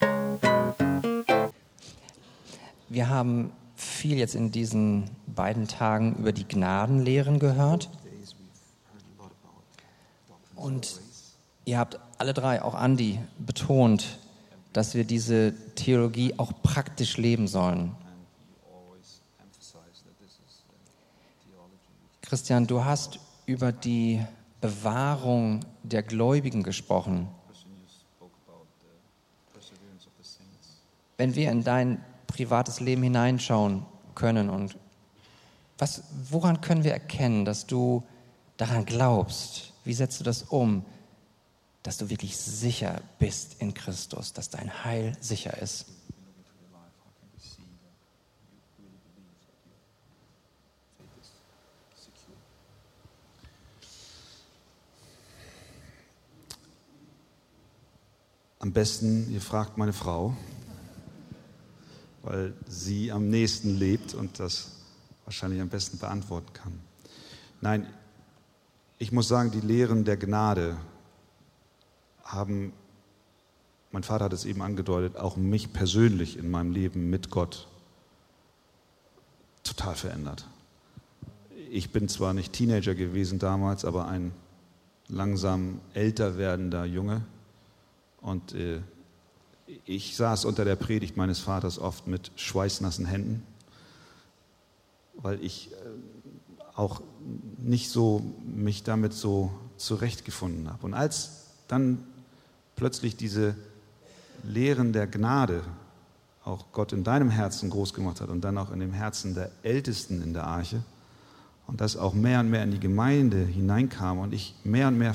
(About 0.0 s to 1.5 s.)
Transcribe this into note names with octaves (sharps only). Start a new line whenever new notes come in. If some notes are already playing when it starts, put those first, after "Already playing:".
C#2 G#3 C#5 A#5
F#2 B2 G#3 G4 B5
F#2 C#3
A#3
D2 A2 E4 C5 F5 G5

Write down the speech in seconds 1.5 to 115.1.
Wir haben viel jetzt in diesen beiden Tagen über die Gnadenlehren gehört. Und ihr habt alle drei, auch Andi, betont, dass wir diese Theologie auch praktisch leben sollen. Christian, du hast über die Bewahrung der Gläubigen gesprochen. Wenn wir in dein privates Leben hineinschauen können und was, woran können wir erkennen, dass du daran glaubst? Wie setzt du das um, dass du wirklich sicher bist in Christus, dass dein Heil sicher ist? Am besten, ihr fragt meine Frau, weil sie am nächsten lebt und das wahrscheinlich am besten beantworten kann. Nein, ich muss sagen, die Lehren der Gnade haben, mein Vater hat es eben angedeutet, auch mich persönlich in meinem Leben mit Gott total verändert. Ich bin zwar nicht Teenager gewesen damals, aber ein langsam älter werdender Junge. Und äh, ich saß unter der Predigt meines Vaters oft mit schweißnassen Händen, weil ich äh, auch nicht so mich damit so zurechtgefunden habe. Und als dann plötzlich diese Lehren der Gnade auch Gott in deinem Herzen groß gemacht hat und dann auch in dem Herzen der Ältesten in der Arche und das auch mehr und mehr in die Gemeinde hineinkam und ich mehr und mehr